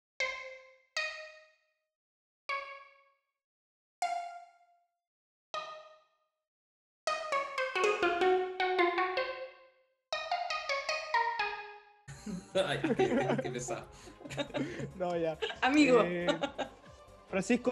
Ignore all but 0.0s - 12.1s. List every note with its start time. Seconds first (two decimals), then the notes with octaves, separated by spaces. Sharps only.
0.20 C5
0.97 D#5
2.49 C#5
4.02 F5
5.54 D#5
7.07 D#5
7.32 C#5
7.58 C5
7.75 F#4
7.84 G#4
8.03 F4
8.21 F#4
8.60 F#4
8.79 F4
8.98 F#4
9.17 C5
10.12 D#5
10.31 F5
10.50 D#5
10.69 C#5
10.89 D#5
11.14 A#4
11.39 G#4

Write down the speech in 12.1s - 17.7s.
Ay, qué, qué, pesado. No, ya. Amigo. Eh, Francisco